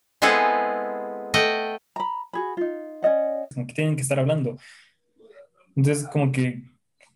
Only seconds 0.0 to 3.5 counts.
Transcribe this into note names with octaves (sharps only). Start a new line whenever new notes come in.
G#3 B3 C4 E4 G#4 A4
A3 D#5 F#5 G5
A#5 B5
F#4 G#4 B5
D#4 F4
C#4 D5 D#5 F#5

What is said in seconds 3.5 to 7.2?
Como que tienen que estar hablando. Entonces, como que